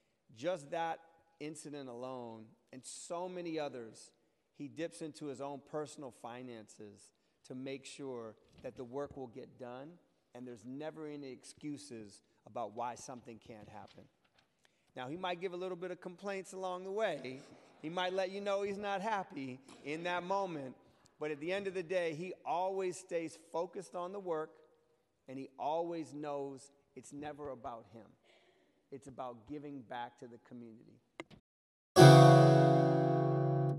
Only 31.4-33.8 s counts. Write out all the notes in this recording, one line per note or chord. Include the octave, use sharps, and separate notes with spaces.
C#3 E3 C4 F#4 C#5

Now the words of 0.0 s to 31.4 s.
just that incident alone and so many others, he dips into his own personal finances to make sure that the work will get done and there's never any excuses about why something can't happen. Now, he might give a little bit of complaints along the way. He might let you know he's not happy in that moment. But at the end of the day, he always stays focused on the work and he always knows it's never about him. It's about giving back to the community.